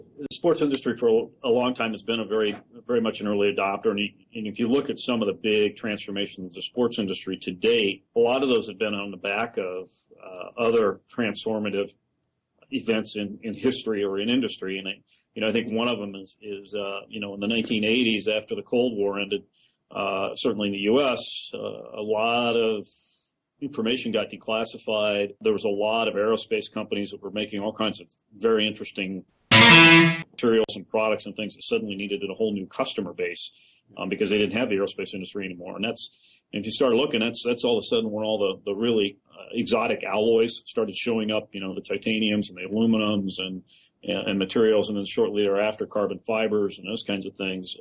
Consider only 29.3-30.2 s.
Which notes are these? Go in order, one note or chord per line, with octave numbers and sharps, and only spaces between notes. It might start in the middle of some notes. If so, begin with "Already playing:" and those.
A2
A#3
E3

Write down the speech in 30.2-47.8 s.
materials and products and things that suddenly needed a whole new customer base um, because they didn't have the aerospace industry anymore. And that's and if you start looking, that's that's all of a sudden when all the the really uh, exotic alloys started showing up. You know, the titaniums and the aluminums and and materials, and then shortly thereafter, carbon fibers and those kinds of things.